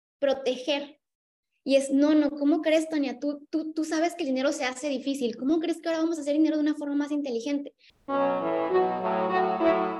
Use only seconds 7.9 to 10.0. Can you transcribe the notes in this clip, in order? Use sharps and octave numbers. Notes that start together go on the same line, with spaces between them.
B2 F#3 C#4
A2 E3
B2 F#3 F#4
A2 F#3
A2 F#3 F#4
A2 F#3 E4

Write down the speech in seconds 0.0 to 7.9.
proteger. Y es, no, no, ¿cómo crees, Tonia? Tú, tú, tú sabes que el dinero se hace difícil. ¿Cómo crees que ahora vamos a hacer dinero de una forma más inteligente?